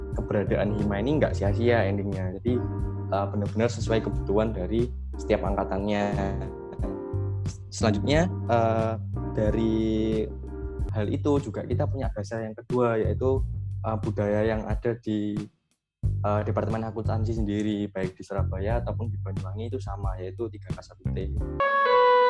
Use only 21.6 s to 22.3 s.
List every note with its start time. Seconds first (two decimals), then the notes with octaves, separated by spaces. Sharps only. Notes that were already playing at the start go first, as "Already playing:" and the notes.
Already playing: C#5
21.86 B4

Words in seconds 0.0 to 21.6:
keberadaan Hima ini nggak sia-sia endingnya. Jadi uh, benar-benar sesuai kebutuhan dari setiap angkatannya. Selanjutnya uh, dari hal itu juga kita punya dasar yang kedua yaitu uh, budaya yang ada di uh, Departemen Akuntansi sendiri baik di Surabaya ataupun di Banyuwangi itu sama yaitu 3K1T.